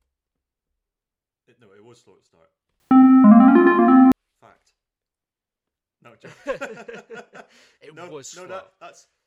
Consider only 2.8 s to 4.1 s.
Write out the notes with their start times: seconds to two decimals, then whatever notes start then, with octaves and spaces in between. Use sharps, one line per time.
2.91 C4
3.24 G#3
3.31 A#3
3.40 C4
3.48 C#4
3.55 F4
3.67 F4
3.79 A#3
3.88 C4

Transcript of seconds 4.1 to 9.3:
Fact. No, joke. It no, was no, slow. that, that's